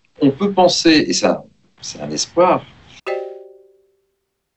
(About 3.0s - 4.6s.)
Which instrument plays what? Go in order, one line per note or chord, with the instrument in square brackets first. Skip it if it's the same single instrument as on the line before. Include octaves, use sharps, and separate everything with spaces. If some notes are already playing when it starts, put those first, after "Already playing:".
[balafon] F#4 G4 C5 D5 D#5 G5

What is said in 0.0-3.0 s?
on peut penser, et ça, c'est un espoir,